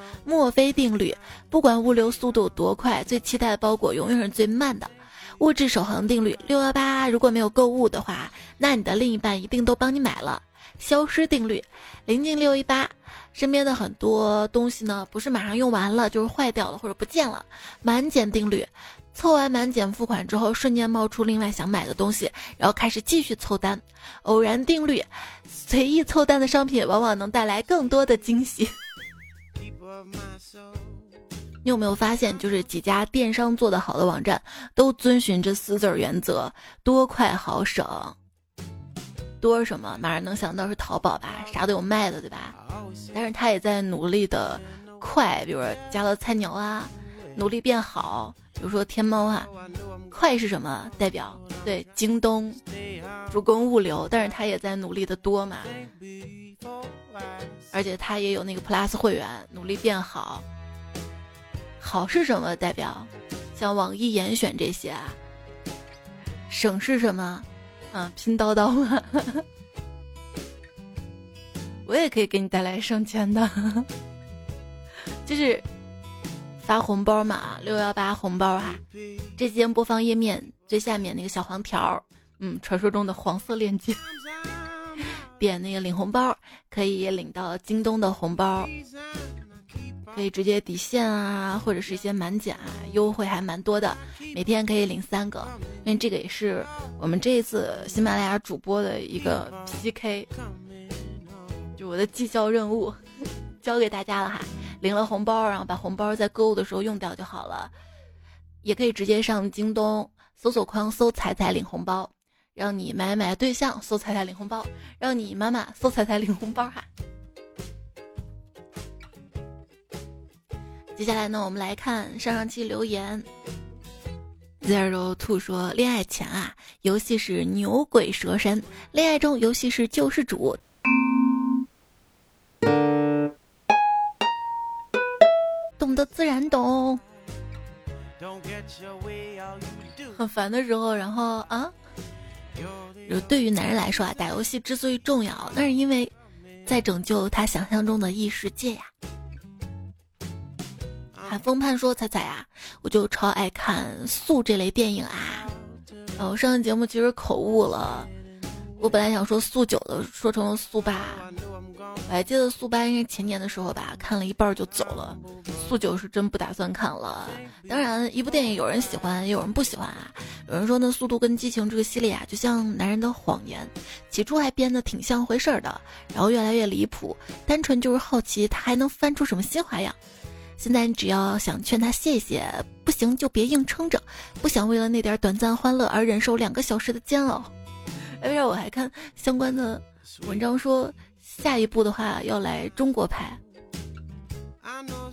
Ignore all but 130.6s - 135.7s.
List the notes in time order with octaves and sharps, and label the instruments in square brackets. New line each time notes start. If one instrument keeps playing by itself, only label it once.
[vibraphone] A#3 C4
[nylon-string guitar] D3 A#4
[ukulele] G#5
A#5
B4
E5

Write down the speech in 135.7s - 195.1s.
懂得自然懂。很烦的时候，然后啊，就对于男人来说啊，打游戏之所以重要，那是因为在拯救他想象中的异世界呀。”海风盼说：“彩彩啊，我就超爱看素这类电影啊。”哦，我上期节目其实口误了，我本来想说速九的，说成了速八。我还记得速八因为前年的时候吧，看了一半就走了。速九是真不打算看了。当然，一部电影有人喜欢，也有人不喜欢啊。有人说呢，《速度跟激情》这个系列啊，就像男人的谎言，起初还编得挺像回事儿的，然后越来越离谱，单纯就是好奇他还能翻出什么新花样。现在你只要想劝他谢谢，不行就别硬撑着，不想为了那点短暂欢乐而忍受两个小时的煎熬。哎，为啥我还看相关的文章说，下一步的话要来中国拍。